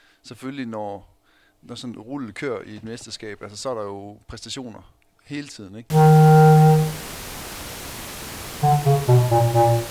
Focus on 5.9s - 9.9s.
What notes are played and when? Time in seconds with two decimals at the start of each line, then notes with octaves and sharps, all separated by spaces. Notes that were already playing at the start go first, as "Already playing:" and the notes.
5.91 D#3
8.62 D3
8.85 C#3
9.08 B2
9.31 A#2
9.53 A#2